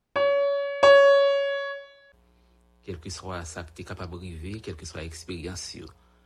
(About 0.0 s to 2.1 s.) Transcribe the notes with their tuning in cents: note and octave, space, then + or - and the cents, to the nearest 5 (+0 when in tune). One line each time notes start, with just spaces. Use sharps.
C#5 +25
C#5 +10